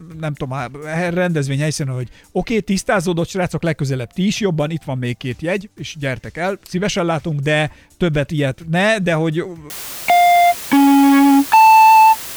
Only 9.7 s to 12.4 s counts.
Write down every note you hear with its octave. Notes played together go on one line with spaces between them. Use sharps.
F5
C#4
A5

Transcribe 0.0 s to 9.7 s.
nem tudom, a rendezvény helyszínen, hogy oké, okay, tisztázódott, srácok, legközelebb ti is jobban, itt van még két jegy, és gyertek el, szívesen látunk, de többet ilyet ne, de hogy